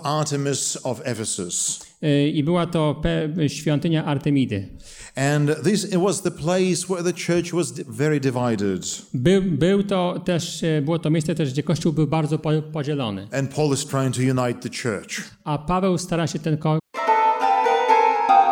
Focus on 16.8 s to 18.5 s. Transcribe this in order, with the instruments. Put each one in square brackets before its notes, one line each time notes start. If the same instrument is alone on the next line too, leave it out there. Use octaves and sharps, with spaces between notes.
[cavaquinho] C5 D5 E5 A#5
A4 B4 D#5
B4 F5 G5 A5
A#4 B4 D#5 F#5
A4 A#4 C5 G#5
F#4 F5 G5 D#6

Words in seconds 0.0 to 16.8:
Artemis of Ephesus. E, I była to świątynia Artemidy. And this it was the place where the church was very divided. By, był to też, e, było to miejsce też, gdzie Kościół był bardzo po, podzielony. And Paul is trying to unite the church. A Paweł stara się ten ko,